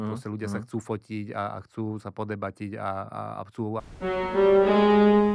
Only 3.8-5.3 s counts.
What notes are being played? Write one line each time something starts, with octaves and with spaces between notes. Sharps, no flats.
F#3
G3
G#3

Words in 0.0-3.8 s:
mm, proste ľudia mm. sa chcú fotiť a, a chcú sa podebatiť a, a, a chcú